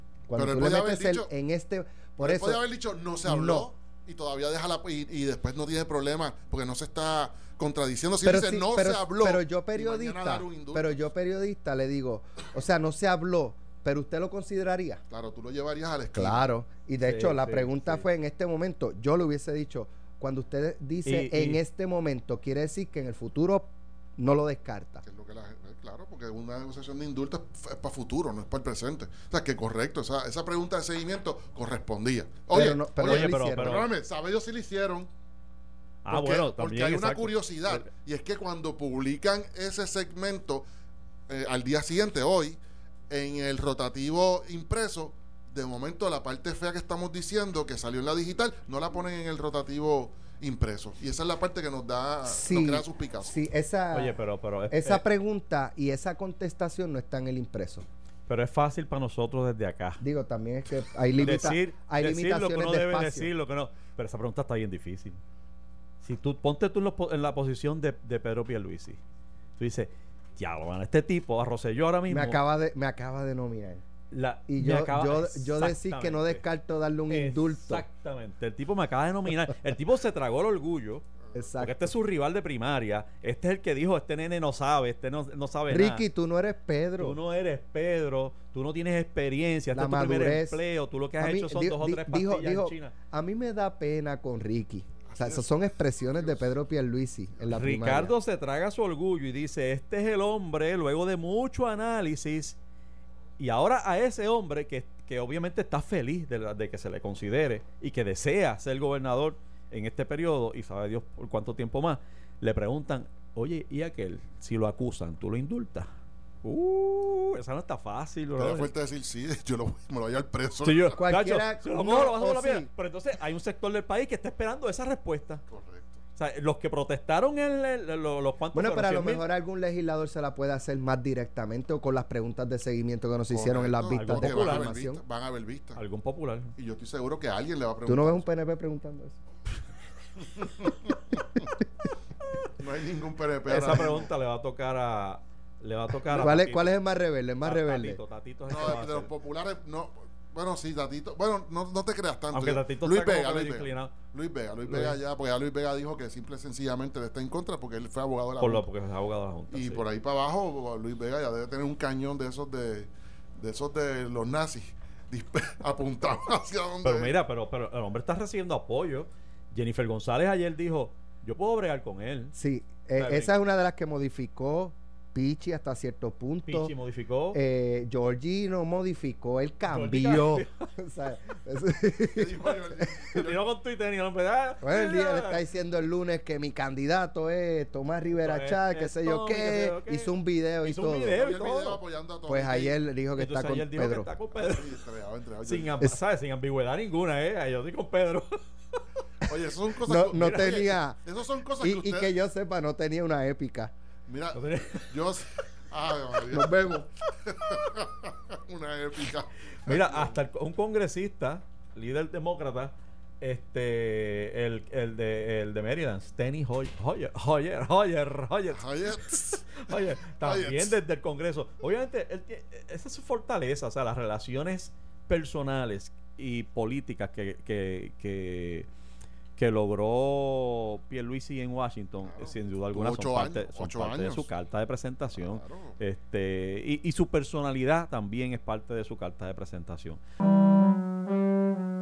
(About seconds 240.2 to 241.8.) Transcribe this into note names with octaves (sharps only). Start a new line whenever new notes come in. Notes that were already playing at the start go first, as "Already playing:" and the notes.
Already playing: E3 G3
F#3
G3
F#3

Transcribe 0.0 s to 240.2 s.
Cuando Pero tú él le metes el- dicho- en este... Por Él eso... podía haber dicho no se habló y todavía deja la y, y después no tiene problema porque no se está contradiciendo. Si él dice sí, no pero- se habló. Pero yo periodista, pero yo periodista le digo, o sea, no se habló, pero usted lo consideraría. Claro, tú lo llevarías al esquina. Claro. Y de Sí, hecho, la sí, pregunta sí. fue en este momento, yo le hubiese dicho, cuando usted dice Y- y- en este momento, quiere decir que en el futuro no lo descarta. Que es lo que la gente- claro, porque una negociación de indulto es, para futuro, no es para el presente. O sea, que correcto, esa, esa pregunta de seguimiento correspondía. Oye, Pero no- pero oye, pero- hicieron. pero- perdóname, ¿sabe ellos si lo hicieron? Ah, porque, bueno, porque también. hay una curiosidad y es que cuando publican ese segmento eh, al día siguiente, hoy, en el rotativo impreso, de momento la parte fea que estamos diciendo que salió en la digital, no la ponen en el rotativo impreso. Y esa es la parte que nos da, Sí, nos crea suspicacia. sí, esa, Oye, pero, pero, es, esa eh, pregunta y esa contestación no está en el impreso. pero es fácil para nosotros desde acá. Digo, también es que hay, limita- decir, hay decir lo que limitaciones de debe espacio. decir, lo que no. Pero esa pregunta está bien difícil. Si tú ponte tú en la posición de, de Pedro Pierluisi, tú dices, diablo, man, este tipo, a Rosselló ahora mismo. me acaba de me acaba de nominar. la- Y yo, acaba- yo, yo decir que no descarto darle un indulto. Exactamente. El tipo me acaba de nominar. El tipo se tragó el orgullo. Porque Exacto. este es su rival de primaria. Este es el que dijo, este nene no sabe, este no, no sabe nada. Ricky, tú no eres Pedro. Tú no eres Pedro, tú no tienes experiencia, este La es tu primer empleo, tú lo que has mí- hecho son di- dos o tres dijo- pastillas dijo, en China. A mí me da pena con Ricky. O sea, esas es. son expresiones de Pedro Pierluisi en la Ricardo se traga su orgullo y dice, este es el hombre, luego de mucho análisis, y ahora a ese hombre que, que obviamente está feliz de, la- de que se le considere y que desea ser gobernador en este periodo, y sabe Dios por cuánto tiempo más, le preguntan, oye, ¿y aquel? Si lo acusan, ¿tú lo indultas? Uh, esa no está fácil, Estaría brother. fuerte decir sí, yo lo, me lo voy al preso. Sí, yo, Cualquiera- Cacho, si lo no, lo vas a la sí. Pero entonces hay un sector del país que está esperando esa respuesta. Correcto. O sea, los que protestaron en el- el- lo- los cuantos Bueno, pero a lo 100,000. mejor algún legislador se la puede hacer más directamente o con las preguntas de seguimiento que nos hicieron en las vistas de Porque van a vistas, van a ver vistas. algún popular. Y yo estoy seguro que alguien le va a ¿Tú preguntar. no ves un PNP preguntando eso? No hay ningún PNP. Esa pregunta le va a tocar a le va a tocar a ¿Cuál es, Tatito. ¿Cuál es el más rebelde? El más A rebelde. Tatito, Tatito es el No, a de, de los populares, no. Bueno, sí, Tatito. Bueno, no, no te creas tanto. Aunque Tatito Luis está como Vega, Luis Vega. inclinado. Luis Vega, Luis. Vega ya, porque ya Luis Vega dijo que simple y sencillamente le está en contra porque él fue abogado de la Por lo Junta. porque es abogado de la Junta. Y sí. por ahí para abajo, Luis Vega ya debe tener un cañón de esos de, de esos de los nazis apuntado hacia donde. Pero mira, pero, pero el hombre está recibiendo apoyo. Jennifer González ayer dijo, yo puedo bregar con él. Sí, eh, bien. esa es una de las que modificó Pichi hasta cierto punto. Pichi modificó. Eh, Georgie no modificó, él cambió. cambió. O sea, con Twitter y hombre, ah, Bueno, el día ah. le está diciendo el lunes que mi candidato es Tomás Rivera Esto es- Chá, qué sé yo esto, qué sé yo qué. Hizo un video Hizo y un todo. video. Todo. video apoyando a Tommy Pues ayer dijo que está con que Pedro. Sin, amb- ¿sabes? Sin ambigüedad ninguna, ¿eh? Yo estoy con Pedro. Oye, eso son cosas No, que- no mira, oye, tenía. Esas son cosas Y, que y usted. que yo sepa, no tenía una épica. Mira, yo. Ay, Nos vemos. una épica. Mira, hasta un congresista, líder demócrata, este, el, el de, el de Maryland, Steny Hoyer, Hoyer, Hoyer, Hoyer, Hoyer, Oye, Hoyer, también desde el Congreso. Obviamente, él tie- esa es su fortaleza, o sea, las relaciones personales y políticas que, que, que, que logró Pierluisi en Washington, Claro. sin duda alguna, son parte, años, son ocho parte de su carta de presentación. Claro. Este, y, y su personalidad también es parte de su carta de presentación.